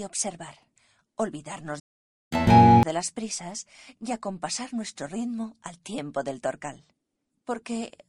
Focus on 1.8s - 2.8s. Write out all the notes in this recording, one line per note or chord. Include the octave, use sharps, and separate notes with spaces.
E2 E5 A5
F#2 A#2 A#4 G#5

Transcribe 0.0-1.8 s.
observar olvidarnos